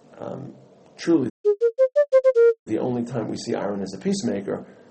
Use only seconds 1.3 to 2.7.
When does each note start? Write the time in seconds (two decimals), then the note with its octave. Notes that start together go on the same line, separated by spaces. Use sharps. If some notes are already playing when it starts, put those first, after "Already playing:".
1.45 G#4
1.61 A#4
1.79 C5
1.96 D5
2.13 C5
2.24 C5
2.35 A#4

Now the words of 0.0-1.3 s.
Um, truly,